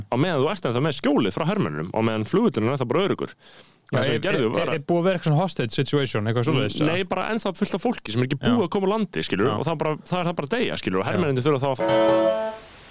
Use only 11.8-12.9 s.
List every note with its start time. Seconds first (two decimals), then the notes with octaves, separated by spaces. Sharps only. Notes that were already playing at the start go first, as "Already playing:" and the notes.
Already playing: A2 F#3
11.88 A3 A4
12.08 A3 A4